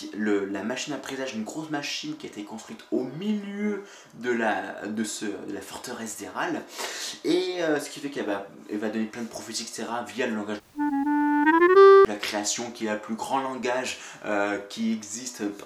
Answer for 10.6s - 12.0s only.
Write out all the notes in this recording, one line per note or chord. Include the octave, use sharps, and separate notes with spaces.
D4
C#4
D4
D#4
E4
F4
F#4
G4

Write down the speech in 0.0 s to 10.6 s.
le, la machine à présage, une grosse machine qui a été construite au milieu de la, de ce, de la forteresse râles. Et ce qui fait qu'elle va, va donner plein de prophéties, etc., via le langage